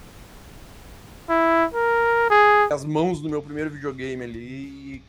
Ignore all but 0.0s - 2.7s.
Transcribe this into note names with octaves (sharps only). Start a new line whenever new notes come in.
E4
A#4
G#4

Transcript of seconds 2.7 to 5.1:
as mãos no meu primeiro videogame ali